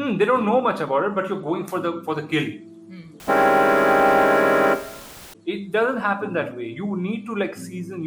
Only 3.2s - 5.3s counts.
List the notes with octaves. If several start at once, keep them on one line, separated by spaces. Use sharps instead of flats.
D#3 G3 G#3 C4 C#4 E4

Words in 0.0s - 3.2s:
Hmm, they don't know much about it, but you're going for the for the kill. Hmm.